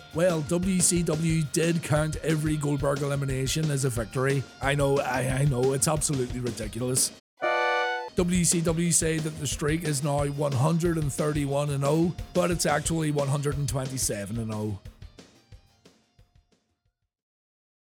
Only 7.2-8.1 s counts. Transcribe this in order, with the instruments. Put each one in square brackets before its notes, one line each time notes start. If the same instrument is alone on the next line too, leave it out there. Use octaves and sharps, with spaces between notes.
[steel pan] F4 D#5 F5 [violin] B4 A5 [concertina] D5 [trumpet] F#5